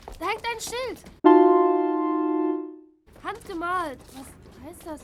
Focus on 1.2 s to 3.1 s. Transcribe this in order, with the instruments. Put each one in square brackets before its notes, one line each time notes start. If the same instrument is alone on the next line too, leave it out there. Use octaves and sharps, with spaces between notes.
[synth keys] D#4 F4 F#4 F5 A5 C6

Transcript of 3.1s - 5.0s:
Handgemalt. Was heißt das?